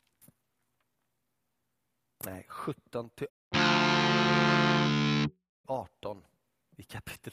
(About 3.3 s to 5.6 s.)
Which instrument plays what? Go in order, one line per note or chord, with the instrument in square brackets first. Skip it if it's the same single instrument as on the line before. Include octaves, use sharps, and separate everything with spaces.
[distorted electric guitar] D2 [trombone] F3